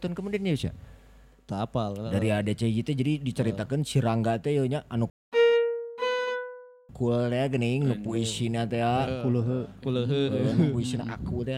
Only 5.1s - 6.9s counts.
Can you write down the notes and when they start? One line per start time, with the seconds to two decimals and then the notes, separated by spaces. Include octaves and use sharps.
5.33 A#4
6.00 B4